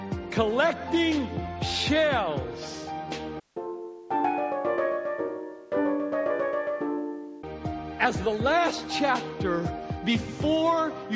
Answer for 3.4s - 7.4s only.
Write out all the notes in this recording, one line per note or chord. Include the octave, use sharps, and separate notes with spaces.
F4 A4 C5
D4 F4 A4 G5 A5
F#5 G#5
D5
C#5
F4 A#4 C#5 D5
C#5 D#5
D5
D5
D#4 F#4 A#4 C#5
D4 G4 B4 D5
C#5
D5
C#5 D#5
F4 G#4 B4 D5
C#5
D5
D5
D4 F4 A4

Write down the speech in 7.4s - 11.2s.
as the last chapter before you